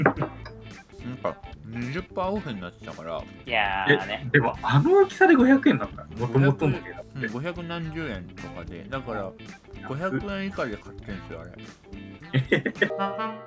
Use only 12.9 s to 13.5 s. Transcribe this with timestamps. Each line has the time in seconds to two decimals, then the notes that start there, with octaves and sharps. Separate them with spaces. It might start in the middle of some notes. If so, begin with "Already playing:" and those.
Already playing: G4 A#4 D#5
12.99 G3
13.06 D#5
13.18 A3